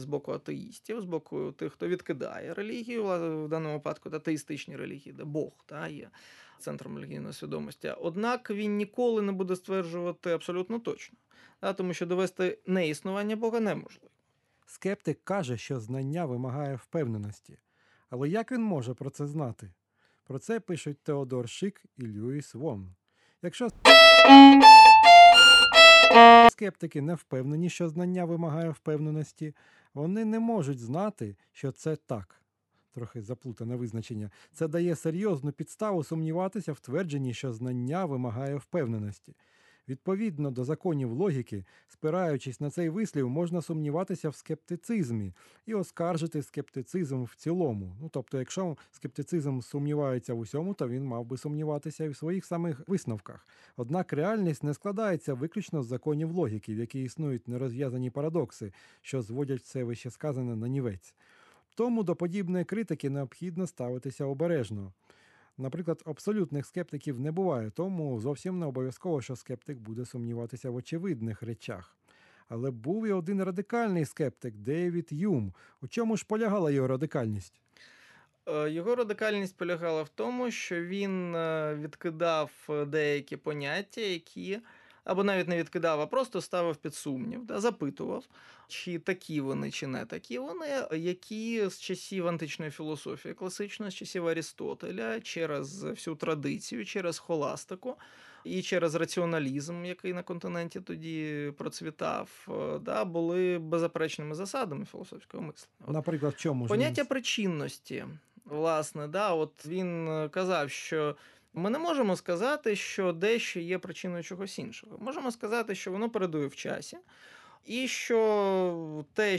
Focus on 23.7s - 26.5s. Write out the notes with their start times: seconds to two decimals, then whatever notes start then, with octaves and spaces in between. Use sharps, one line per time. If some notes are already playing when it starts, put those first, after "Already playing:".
23.86 E5
24.27 C#4
24.62 A5
25.04 F5
25.34 F6
25.74 E5
26.13 A#3